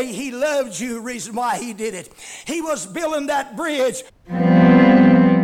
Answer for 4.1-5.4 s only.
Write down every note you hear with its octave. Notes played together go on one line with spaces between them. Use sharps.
F3 G3 B3 C4